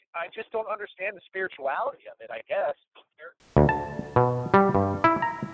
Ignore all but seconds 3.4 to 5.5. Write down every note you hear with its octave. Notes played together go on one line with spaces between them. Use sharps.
D2
A5
B2
G3
G2
E4
A#5